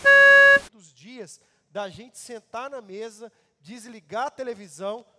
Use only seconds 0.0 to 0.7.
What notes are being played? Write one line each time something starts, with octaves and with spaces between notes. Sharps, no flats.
C#5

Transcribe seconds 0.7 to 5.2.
dos dias, da gente sentar na mesa, desligar a televisão,